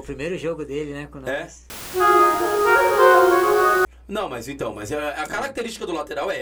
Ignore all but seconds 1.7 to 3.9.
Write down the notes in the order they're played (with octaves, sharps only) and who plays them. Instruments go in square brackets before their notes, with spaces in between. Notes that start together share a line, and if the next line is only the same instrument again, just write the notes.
[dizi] F#4
[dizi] F4 [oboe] G#4
[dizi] D#4
F4
A#4
G#4
G#4
[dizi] F#4 [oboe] A#4
[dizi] C#5
A#4
G#4
[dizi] F#4 [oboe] C5
[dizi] F4
[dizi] F#4 [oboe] C#5
[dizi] G#4
F#4
[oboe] D#5